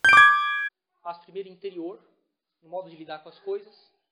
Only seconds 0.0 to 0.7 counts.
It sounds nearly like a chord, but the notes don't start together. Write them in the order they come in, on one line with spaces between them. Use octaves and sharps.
G6 D7 D6 G#6